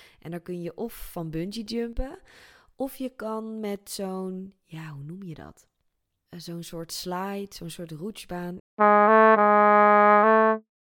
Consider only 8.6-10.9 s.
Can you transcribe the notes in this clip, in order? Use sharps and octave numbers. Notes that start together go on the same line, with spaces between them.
G#3
A3
G#3
A3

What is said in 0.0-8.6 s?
En daar kun je of van bungee jumpen, of je kan met zo'n, ja, hoe noem je dat? Eh, zo'n soort slide, zo'n soort roetsbaan.